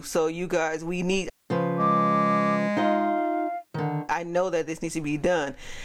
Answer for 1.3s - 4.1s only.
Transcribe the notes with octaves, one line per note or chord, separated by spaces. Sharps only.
C#3 F3 B4
G#3 D6
D#4 F4 D#5 F5
D3 D#3